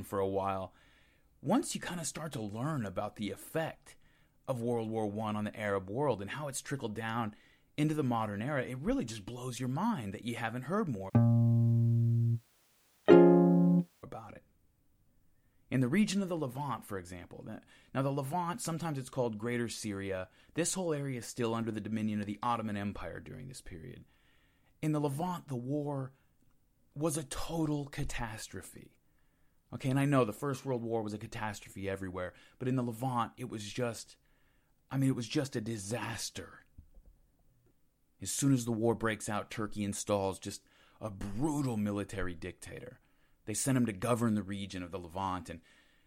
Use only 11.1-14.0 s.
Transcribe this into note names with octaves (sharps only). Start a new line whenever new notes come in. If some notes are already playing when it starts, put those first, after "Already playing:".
A#2
F3 C#4 F4 G#4 D#5